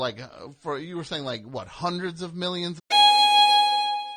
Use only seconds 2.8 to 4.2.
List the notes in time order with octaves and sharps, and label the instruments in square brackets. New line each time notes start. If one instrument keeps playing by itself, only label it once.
[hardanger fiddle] G#5